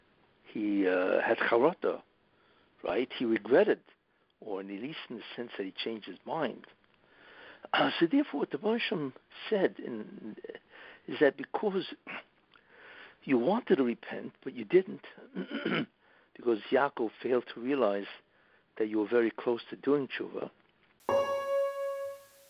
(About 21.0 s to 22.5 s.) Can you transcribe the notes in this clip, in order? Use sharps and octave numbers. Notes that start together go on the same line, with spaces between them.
C#5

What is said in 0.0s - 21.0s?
he uh, had charata, right? He regretted, or at least in the sense that he changed his mind. Uh, so therefore, what the Barsham said in, is that because you wanted to repent, but you didn't, because Yaakov failed to realize that you were very close to doing tshuva.